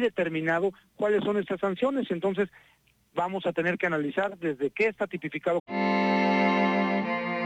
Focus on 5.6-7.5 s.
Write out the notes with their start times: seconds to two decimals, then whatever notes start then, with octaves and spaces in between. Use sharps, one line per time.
5.71 G3 C4 F4 A4
7.05 F3 A#3 F4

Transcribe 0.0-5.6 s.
determinado cuáles son estas sanciones. Entonces, vamos a tener que analizar desde qué está tipificado